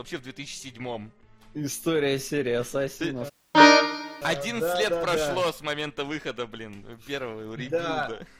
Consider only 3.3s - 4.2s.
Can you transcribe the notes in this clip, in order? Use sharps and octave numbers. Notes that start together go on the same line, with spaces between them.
D4 D#4 A#4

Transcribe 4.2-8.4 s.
11 да, лет да, прошло да. с момента выхода, блин, первого ребилда.